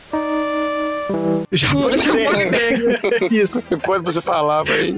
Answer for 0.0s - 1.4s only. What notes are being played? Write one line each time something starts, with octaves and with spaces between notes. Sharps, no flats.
D#4 D5
E3 G3